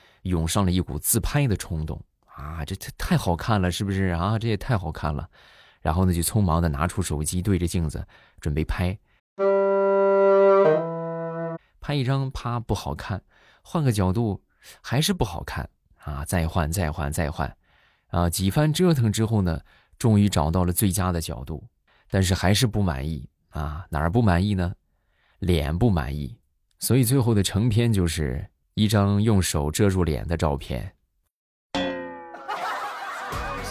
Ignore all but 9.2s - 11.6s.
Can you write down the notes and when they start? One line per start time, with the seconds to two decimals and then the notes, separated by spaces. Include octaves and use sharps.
9.39 G3
10.64 D#3
10.73 E3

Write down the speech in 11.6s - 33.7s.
拍一张啪不好看，换个角度还是不好看啊，再换再换再换，啊，几番折腾之后呢，终于找到了最佳的角度。但是还是不满意啊？哪儿不满意呢？脸不满意，所以最后的成片就是一张用手遮住脸的照片。